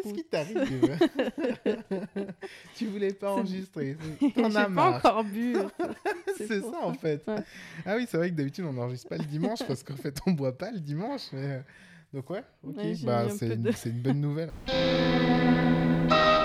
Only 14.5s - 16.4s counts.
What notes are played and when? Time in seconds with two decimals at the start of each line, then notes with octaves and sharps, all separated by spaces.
14.68 E3 B3 C4
16.10 D#4 G4 D#5 E6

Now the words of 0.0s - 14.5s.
Qu'est-ce qui t'arrive Tu voulais pas C'est- enregistrer. T'en as pas marre. encore bu. C'est ça en fait. Ouais. Ah oui, c'est vrai que d'habitude on n'enregistre pas le dimanche parce qu'en fait on boit pas le dimanche. Mais... Donc ouais, ok, Ouais, j'ai bah, c'est une, de- c'est une bonne nouvelle.